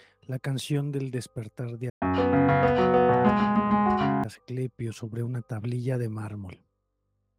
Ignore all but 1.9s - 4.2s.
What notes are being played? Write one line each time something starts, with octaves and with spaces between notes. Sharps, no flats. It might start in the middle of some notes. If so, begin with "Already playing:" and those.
F#2
B3
C#3
C#3
B3
F#3
B3
B2
G#3
G#3
G#3
G#3
F#4
C#3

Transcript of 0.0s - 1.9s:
la canción del despertar de